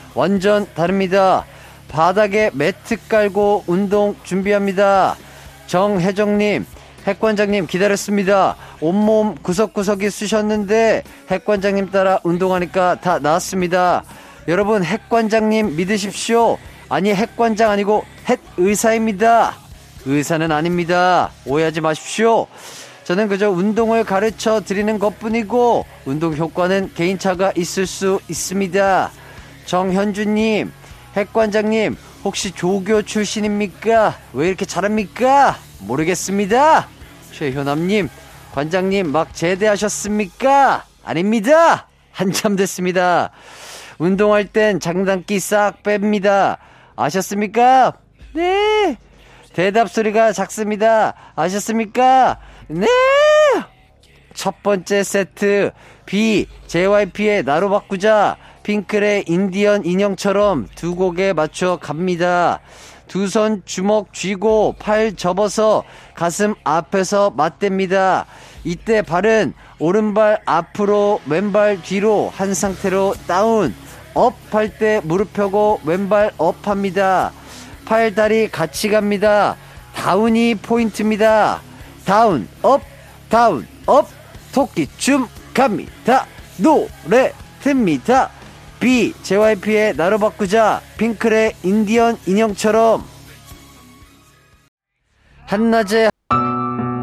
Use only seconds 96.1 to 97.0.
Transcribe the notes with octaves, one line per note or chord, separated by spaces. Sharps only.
B2 D6 E6
B2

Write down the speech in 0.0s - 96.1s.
완전 다릅니다. 바닥에 매트 깔고 운동 준비합니다. 정혜정님, 핵관장님 기다렸습니다. 온몸 구석구석이 쑤셨는데 핵관장님 따라 운동하니까 다 나았습니다. 여러분 핵관장님 믿으십시오. 아니 핵관장 아니고 핵의사입니다. 의사는 아닙니다. 오해하지 마십시오. 저는 그저 운동을 가르쳐 드리는 것 뿐이고, 운동 효과는 개인차가 있을 수 있습니다. 정현주님, 핵관장님, 혹시 조교 출신입니까? 왜 이렇게 잘합니까? 모르겠습니다. 최효남님, 관장님 막 제대하셨습니까? 아닙니다. 한참 됐습니다. 운동할 땐 장단기 싹 뺍니다. 아셨습니까? 네. 대답 소리가 작습니다. 아셨습니까? 네. 첫 번째 세트 B JYP의 나로 바꾸자 핑클의 인디언 인형처럼 두 곡에 맞춰 갑니다. 두손 주먹 쥐고 팔 접어서 가슴 앞에서 맞댑니다. 이때 발은 오른발 앞으로 왼발 뒤로 한 상태로 down up 할때 무릎 펴고 왼발 up 합니다. 팔 다리 같이 갑니다. down이 포인트입니다. down up down up 토끼 춤 갑니다. 노래 틉니다. 비 JYP의 나로 바꾸자 핑클의 인디언 인형처럼. 한낮의